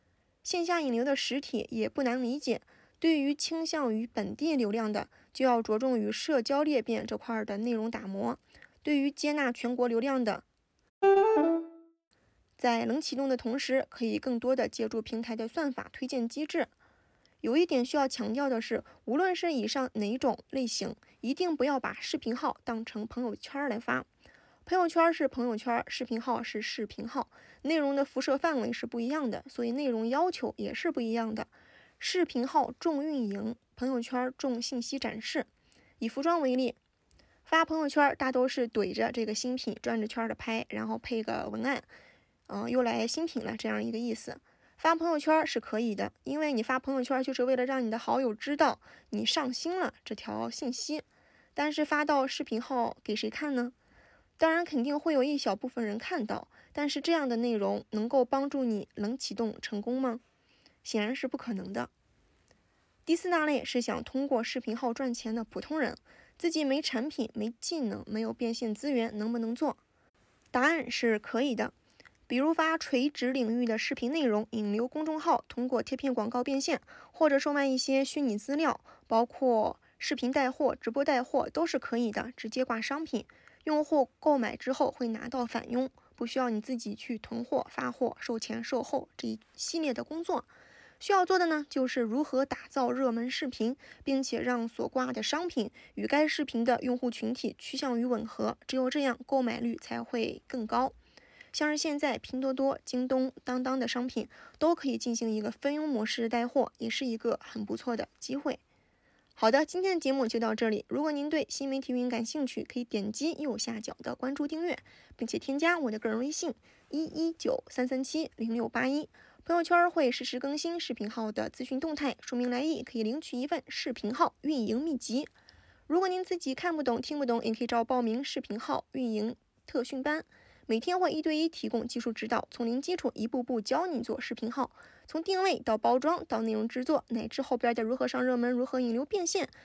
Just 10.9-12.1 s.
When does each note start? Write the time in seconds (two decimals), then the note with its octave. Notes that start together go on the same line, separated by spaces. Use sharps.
11.03 G4
11.16 G4
11.23 A4
11.37 D4
11.43 E4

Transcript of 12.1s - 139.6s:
在冷启动的同时，可以更多的借助平台的算法推荐机制。有一点需要强调的是，无论是以上哪种类型，一定不要把视频号当成朋友圈来发。朋友圈是朋友圈，视频号是视频号，内容的辐射范围是不一样的，所以内容要求也是不一样的。视频号重运营。朋友圈重信息展示，以服装为例，发朋友圈大都是怼着这个新品转着圈的拍，然后配个文案，嗯，又来新品了这样一个意思。发朋友圈是可以的，因为你发朋友圈就是为了让你的好友知道你上新了这条信息。但是发到视频号给谁看呢？当然肯定会有一小部分人看到，但是这样的内容能够帮助你冷启动成功吗？显然是不可能的。第四大类是想通过视频号赚钱的普通人，自己没产品、没技能、没有变现资源，能不能做？答案是可以的。比如发垂直领域的视频内容，引流公众号，通过贴片广告变现，或者售卖一些虚拟资料，包括视频带货、直播带货都是可以的。直接挂商品，用户购买之后会拿到返佣，不需要你自己去囤货、发货、售前、售后这一系列的工作。需要做的呢，就是如何打造热门视频，并且让所挂的商品与该视频的用户群体趋向于吻合，只有这样购买率才会更高。像是现在拼多多、京东、当当的商品都可以进行一个分佣模式的带货，也是一个很不错的机会。好的，今天的节目就到这里。如果您对新媒体运营感兴趣，可以点击右下角的关注订阅，并且添加我的个人微信一一九三三七零六八一。朋友圈会实时更新视频号的资讯动态，说明来意可以领取一份视频号运营秘籍。如果您自己看不懂、听不懂，也可以找我报名视频号运营特训班，每天会一对一提供技术指导，从零基础一步步教你做视频号，从定位到包装到内容制作，乃至后边的如何上热门、如何引流变现，